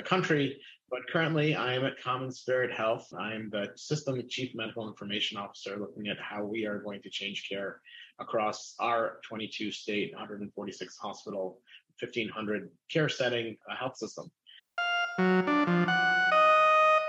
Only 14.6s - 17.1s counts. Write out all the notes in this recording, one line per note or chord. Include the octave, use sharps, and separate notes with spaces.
F5
F#3
D4
F3
F#5
D#5